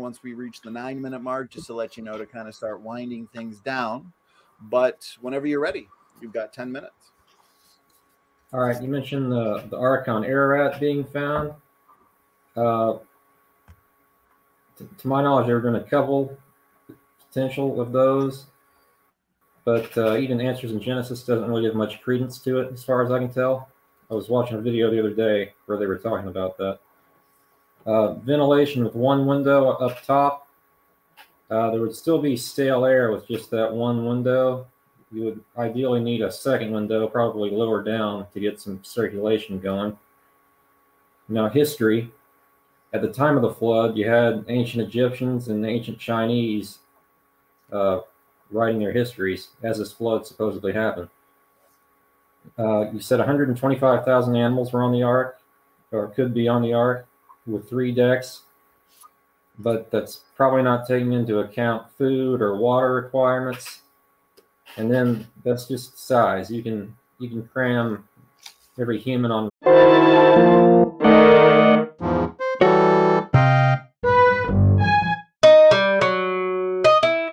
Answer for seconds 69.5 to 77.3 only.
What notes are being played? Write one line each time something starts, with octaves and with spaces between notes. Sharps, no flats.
D#3 E4 F#4 C5 A5
F3 A#3
D#3 A3 D5 D#5 F#5
E2 G#2 F3
C5
E3 G3 F#4 A4 C#5
C3 D#5 F5 G5
B4
G1
G#5
D#4
G3
F#3
D#5
E4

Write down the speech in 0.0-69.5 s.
once we reach the nine minute mark, just to let you know to kind of start winding things down. But whenever you're ready, you've got 10 minutes. All right, you mentioned the the Ark on Ararat being found. Uh, to, to my knowledge, there have been a couple potential of those, but uh, even Answers in Genesis doesn't really give much credence to it, as far as I can tell. I was watching a video the other day where they were talking about that. Uh, ventilation with one window up top. Uh, there would still be stale air with just that one window. You would ideally need a second window, probably lower down, to get some circulation going. Now, history. At the time of the flood, you had ancient Egyptians and ancient Chinese uh, writing their histories as this flood supposedly happened. Uh, you said 125,000 animals were on the ark, or could be on the ark, with three decks, but that's probably not taking into account food or water requirements. And then that's just size. You can you can cram every human on